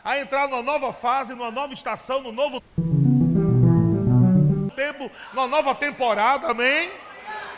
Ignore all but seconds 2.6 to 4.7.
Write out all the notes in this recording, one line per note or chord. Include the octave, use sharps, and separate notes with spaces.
E3
C#3
B3
E3
G3
B2
E3
A2
G3
B2
F#3
D3
G3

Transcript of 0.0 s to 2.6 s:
a entrar numa nova fase, numa nova estação, num novo